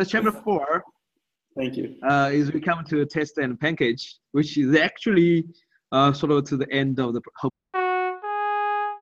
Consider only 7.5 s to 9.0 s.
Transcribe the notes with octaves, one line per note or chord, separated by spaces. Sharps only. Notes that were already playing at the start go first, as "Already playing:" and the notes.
F#4
G#4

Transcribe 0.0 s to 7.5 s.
chapter four. Thank you. Uh, is we come to a test and package, which is actually uh, sort of to the end of the whole